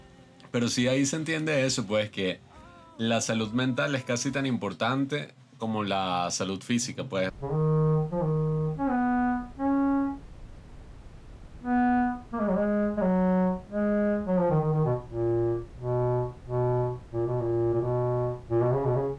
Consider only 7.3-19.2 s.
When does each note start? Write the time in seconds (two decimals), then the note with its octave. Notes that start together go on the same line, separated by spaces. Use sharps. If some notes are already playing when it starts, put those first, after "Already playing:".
7.42 C#3
7.52 D#3
8.12 F3
8.21 D#3
8.78 C#4
8.89 B3
9.59 C#4
11.64 B3
12.33 A#3
12.40 G#3
12.48 F#3
12.55 G#3
12.97 G#3
13.01 F#3
13.70 G#3
14.27 F#3
14.39 F3
14.50 D#3
14.60 D#3
14.73 D#3
14.84 B2
15.07 A#2
15.76 B2
16.43 B2
17.13 A#2
17.27 B2
17.41 A#2
17.73 A#2
17.81 B2
18.50 A#2
18.62 B2
18.73 C#3
18.84 B2
18.95 C#3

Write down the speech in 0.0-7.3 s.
Pero sí ahí se entiende eso, pues que la salud mental es casi tan importante como la salud física, pues,